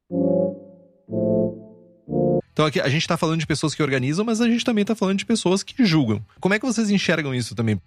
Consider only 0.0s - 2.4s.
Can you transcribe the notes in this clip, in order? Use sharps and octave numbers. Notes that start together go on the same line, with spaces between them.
G2 F3 C#4
A#1 A2 F3 A3
D2 D3 F3 A#3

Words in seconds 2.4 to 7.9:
Então aqui a gente tá falando de pessoas que organizam, mas a gente também tá falando de pessoas que julgam. Como é que vocês enxergam isso também?